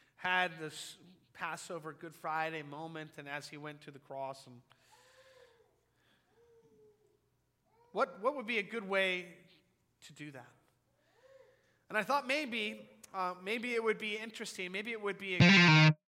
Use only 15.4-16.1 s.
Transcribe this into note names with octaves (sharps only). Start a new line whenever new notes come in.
F3
G3
F3
D#3